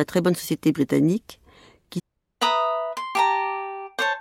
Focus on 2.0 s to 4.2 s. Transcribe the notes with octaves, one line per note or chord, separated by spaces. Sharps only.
B4 E5 A#5 D#6
C6
G4 A5 A#5
C5 C#5 A5